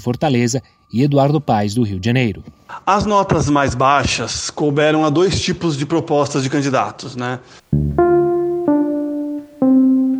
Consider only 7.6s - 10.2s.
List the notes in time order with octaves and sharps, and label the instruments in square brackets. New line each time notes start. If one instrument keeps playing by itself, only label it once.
[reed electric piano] D2
F4
D4
C4